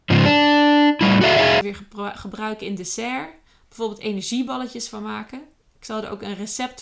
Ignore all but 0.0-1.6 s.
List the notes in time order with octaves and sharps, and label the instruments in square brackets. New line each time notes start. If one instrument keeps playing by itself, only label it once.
[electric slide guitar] G#2 C#3 F3
D4
A2 G3 E4
F#4 A4 E5 F5
E4 G#4 E5 F5